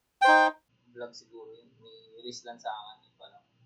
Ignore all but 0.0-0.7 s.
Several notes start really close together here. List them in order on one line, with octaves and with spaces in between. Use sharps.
G5 C5 D#4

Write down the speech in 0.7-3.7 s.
vlog siguro yun, may release lang sa akin, eh, parang